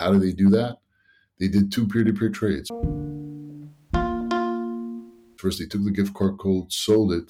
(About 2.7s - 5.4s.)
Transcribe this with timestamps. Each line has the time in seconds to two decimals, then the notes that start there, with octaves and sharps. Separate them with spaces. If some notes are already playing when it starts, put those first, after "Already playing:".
Already playing: A#3
2.83 D3
3.93 A#3 F4
4.31 F4